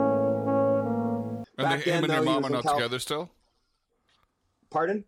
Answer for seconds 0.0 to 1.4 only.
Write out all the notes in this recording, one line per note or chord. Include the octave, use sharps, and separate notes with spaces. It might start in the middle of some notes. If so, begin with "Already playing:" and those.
Already playing: A2 E3 A#3 C#4
C#4
A#3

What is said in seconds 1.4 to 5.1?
and back they, him then and your though, he mom are not Cal- together still. Pardon?